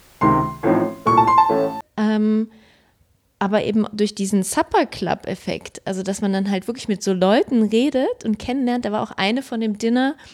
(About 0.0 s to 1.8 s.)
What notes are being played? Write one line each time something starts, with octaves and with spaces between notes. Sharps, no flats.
C#2 C3 D#3 C6
A1 A2 F3 C4 D#4
C2 A#2 A3 C#6
A5
C6
A5
A1 A2 A3 C#4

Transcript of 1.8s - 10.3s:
ähm, aber eben durch diesen Supper Club-Effekt. Also, dass man dann halt wirklich mit so Leuten redet und kennenlernt. Da war auch eine von dem Dinner,